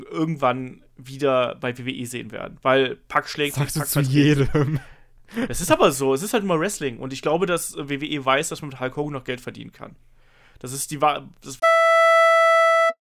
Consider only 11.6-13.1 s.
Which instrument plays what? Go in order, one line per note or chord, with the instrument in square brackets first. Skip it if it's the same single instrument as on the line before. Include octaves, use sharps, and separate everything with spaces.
[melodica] E5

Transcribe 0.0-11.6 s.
irgendwann wieder bei WWE sehen werden. Weil Pack schlägt Sagst du Pack zu verträgt. jedem. Es ist aber so, es ist halt immer Wrestling. Und ich glaube, dass WWE weiß, dass man mit Hulk Hogan noch Geld verdienen kann. Das ist die das